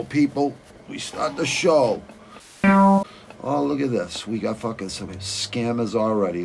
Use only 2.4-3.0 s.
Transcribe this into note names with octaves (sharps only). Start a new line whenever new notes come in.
G3